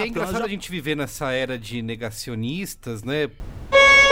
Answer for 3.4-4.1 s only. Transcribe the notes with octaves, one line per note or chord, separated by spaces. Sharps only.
C#5